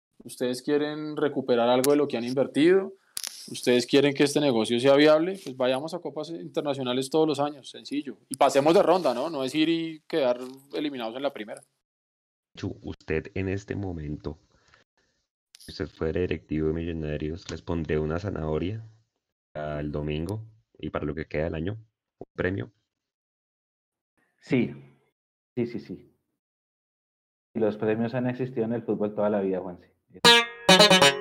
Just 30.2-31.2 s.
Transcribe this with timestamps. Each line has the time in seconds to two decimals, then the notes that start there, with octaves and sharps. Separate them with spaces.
30.25 A#3
30.69 F#3
30.79 G#3
30.90 F#3
31.02 C#3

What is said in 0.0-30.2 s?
ustedes quieren recuperar algo de lo que han invertido, ustedes quieren que este negocio sea viable, pues vayamos a copas internacionales todos los años, sencillo. Y pasemos de ronda, ¿no? No es ir y quedar eliminados en la primera. Usted en este momento, si usted fuera directivo de Millonarios, les pondré una zanahoria al domingo y para lo que queda del año, un premio. Sí, sí, sí, sí. Y los premios han existido en el fútbol toda la vida, Juanse.